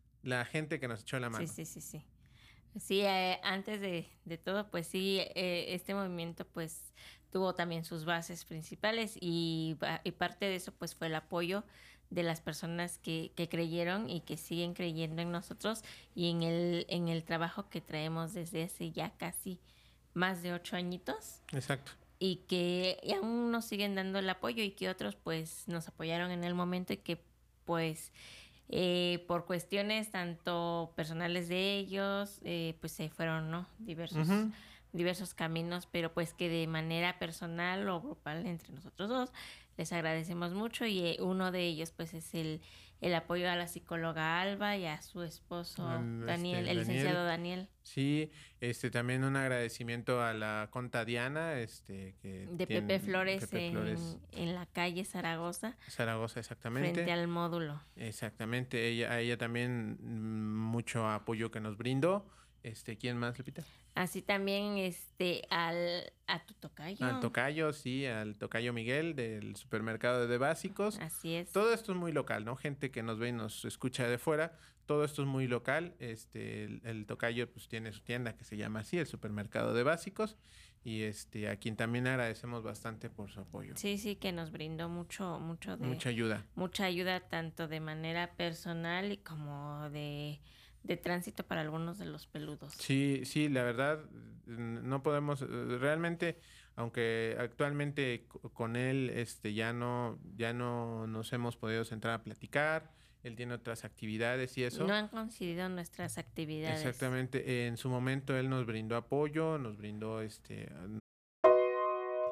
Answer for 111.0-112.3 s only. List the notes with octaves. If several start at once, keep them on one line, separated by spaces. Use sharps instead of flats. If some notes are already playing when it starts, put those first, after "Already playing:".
F#4 B4 D#5 C6